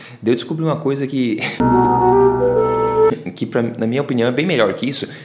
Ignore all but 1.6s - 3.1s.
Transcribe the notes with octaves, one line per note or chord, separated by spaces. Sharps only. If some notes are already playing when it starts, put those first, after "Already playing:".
Already playing: C2 B2 A3
F#4
B3
F#4
G4
B4
A4